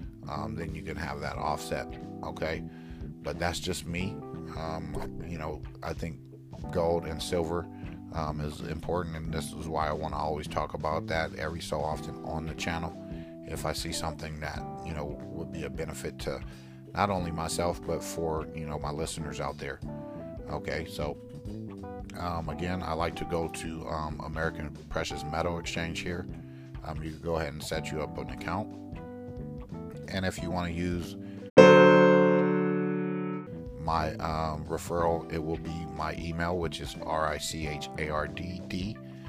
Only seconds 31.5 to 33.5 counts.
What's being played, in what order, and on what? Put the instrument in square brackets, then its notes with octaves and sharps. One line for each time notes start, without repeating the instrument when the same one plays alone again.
[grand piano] D3 F#3 C5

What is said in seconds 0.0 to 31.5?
um, then you can have that offset. Okay, but that's just me. Um, you know, I think gold and silver um, is important, and this is why I want to always talk about that every so often on the channel. If I see something that you know would be a benefit to not only myself but for you know my listeners out there. Okay, so um, again, I like to go to um, American Precious Metal Exchange here. Um, you can go ahead and set you up an account, and if you want to use